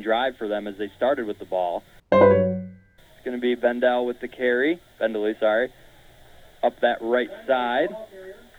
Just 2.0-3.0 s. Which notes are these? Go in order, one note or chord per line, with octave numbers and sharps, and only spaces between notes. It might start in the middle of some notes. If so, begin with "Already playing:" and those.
G2 C5
B4
F#3 C#5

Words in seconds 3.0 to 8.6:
It's going to be Bendel with the carry. Bendeley, sorry. Up that right side.